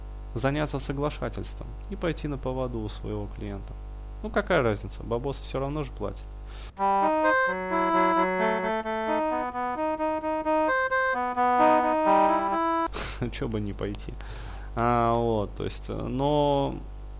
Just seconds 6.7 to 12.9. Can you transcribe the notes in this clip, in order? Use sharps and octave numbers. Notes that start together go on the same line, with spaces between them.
G3
D#4
C5
F#3
E4
F#3
F#3
A3
A3
A3
D#4
B3
B3
D#4
D#4
D#4
D#4
C5
C5
B3
B3
D#4
D#4
G3
E4
E4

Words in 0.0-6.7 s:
заняться соглашательством и пойти на поводу у своего клиента. Ну, какая разница, бабос все равно же платит.